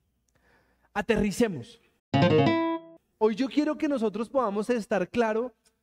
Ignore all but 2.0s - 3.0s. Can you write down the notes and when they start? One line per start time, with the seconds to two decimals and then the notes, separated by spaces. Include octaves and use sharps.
2.14 C#3
2.22 F3
2.30 D#3
2.38 C#3
2.46 E4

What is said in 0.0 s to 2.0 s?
aterricemos.